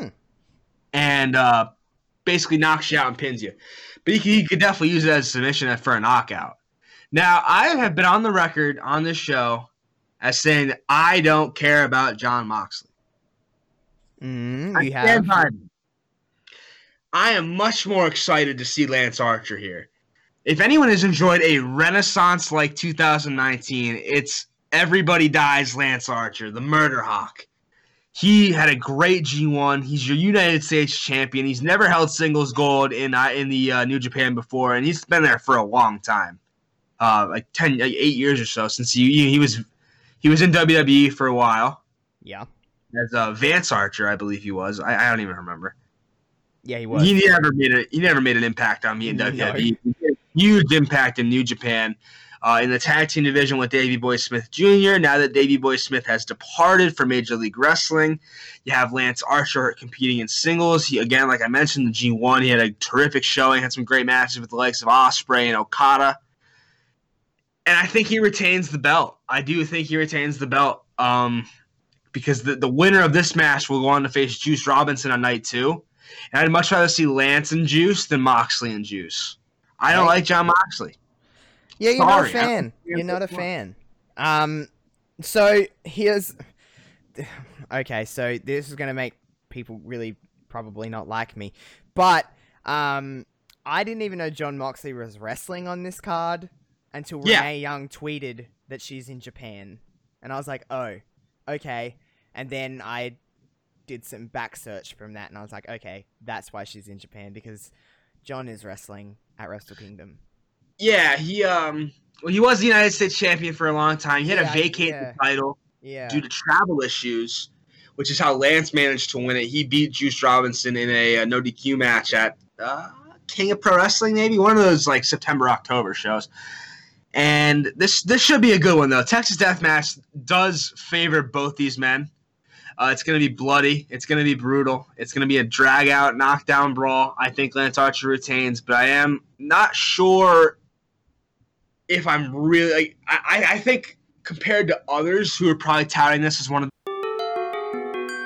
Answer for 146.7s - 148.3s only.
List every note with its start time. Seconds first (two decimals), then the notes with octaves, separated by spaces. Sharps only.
146.87 G4
147.03 A4
147.19 F5
147.36 F#4
147.53 G#4
147.73 B3
147.94 F#4
148.09 G6